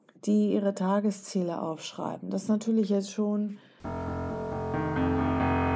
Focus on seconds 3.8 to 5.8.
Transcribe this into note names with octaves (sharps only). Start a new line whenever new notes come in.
F1
F1
F1
F1
D#3
F2
F1
F1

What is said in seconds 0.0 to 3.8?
die ihre Tagesziele aufschreiben. Das ist natürlich jetzt schon